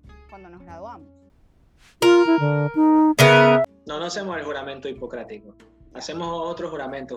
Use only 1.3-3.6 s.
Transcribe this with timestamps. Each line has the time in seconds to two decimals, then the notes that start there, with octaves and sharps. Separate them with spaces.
2.02 F4 A#4
2.26 E4
2.40 D3
2.75 D#4
3.19 C#3 B3 A#4 E5